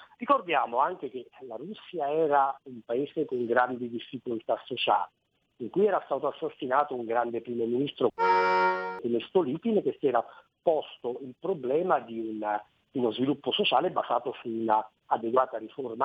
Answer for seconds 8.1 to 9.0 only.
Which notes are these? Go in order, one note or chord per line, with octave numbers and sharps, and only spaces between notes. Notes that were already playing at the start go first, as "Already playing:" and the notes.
F#3 A#4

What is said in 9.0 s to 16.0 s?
come Stolypin che si era posto il problema di, una- di uno sviluppo sociale basato su una adeguata riforma